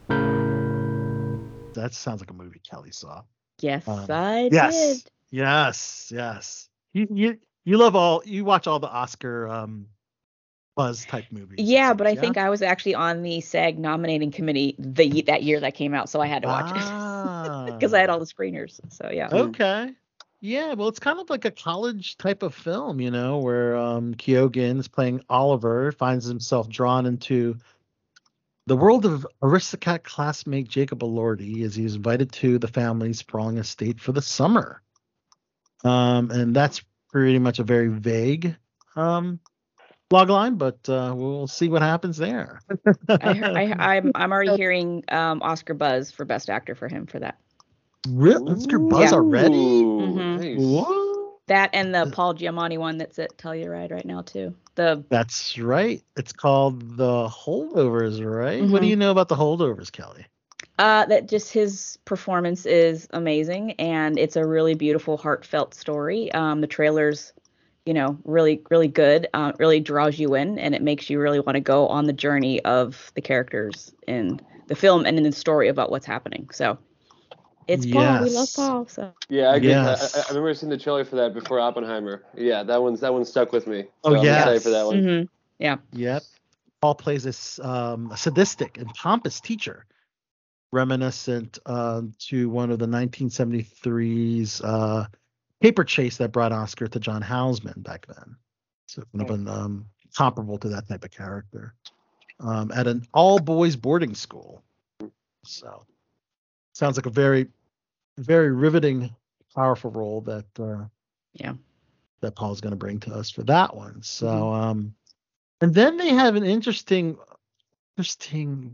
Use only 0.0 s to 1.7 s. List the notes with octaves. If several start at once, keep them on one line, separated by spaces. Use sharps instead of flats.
A2 C#3 A#4 B5 G6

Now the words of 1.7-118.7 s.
That sounds like a movie Kelly saw. yes Um, i yes. did Yes, yes. You you you love all you watch all the Oscar um buzz type movies. it yeah but i think i was actually on the sag nominating committee the that year that came out so i had to watch it because i had all the screeners so yeah Okay. Yeah, well, it's kind of like a college type of film, you know, where um, Keoghan is playing Oliver, finds himself drawn into the world of aristocrat classmate Jacob Elordi as he's invited to the family's sprawling estate for the summer. Um, and that's pretty much a very vague um, log line, but uh, we'll see what happens there. I, hear- I, I'm I'm already hearing um, Oscar buzz for best actor for him for that. Real Oscar Buzz Yeah. already? Ooh, Mhm. nice. What? That and the Paul Giamatti one that's at Telluride right now too. The That's right. It's called the holdovers, right? What do Mhm. you know about the holdovers, Kelly? uh that just his performance is amazing and it's a really beautiful heartfelt story. Um the trailers, you know, really really good. Uh, really draws you in and it makes you really want to go on the journey of the characters in the film and in the story about what's happening. So it's Paul. We love Paul. So Yeah, I, get, Yes. I, I I remember seeing the trailer for that before Oppenheimer. Yeah, that one's that one stuck with me. Oh, So I'm yes. excited for that one. mhm. Yep. Paul plays this um, sadistic and pompous teacher, reminiscent um, to one of the 1973's uh, paper chase that brought Oscar to John Houseman back then. So it would have been um, comparable to that type of character um, at an all boys boarding school. So sounds like a very, very riveting, powerful role that uh, Yeah. that Paul's going to bring to us for that one. So um, and then they have an interesting, interesting,